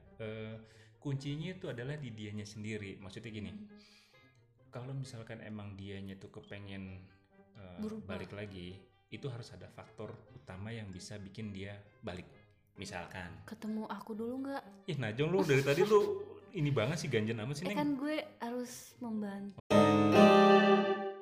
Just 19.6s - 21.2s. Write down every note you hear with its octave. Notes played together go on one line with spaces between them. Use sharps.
G#2 D3 D#4
F3 G#3 G4 D5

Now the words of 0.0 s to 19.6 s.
eh, kuncinya itu adalah di dianya sendiri. Maksudnya gini, kalau misalkan emang dianya tuh kepengen Berubah. balik lagi, itu harus ada faktor utama yang bisa bikin dia balik. Misalkan, Ketemu aku dulu nggak? ih Najong lu dari tadi lu ini banget sih ganjen amat sih Eh kan gue harus membantu.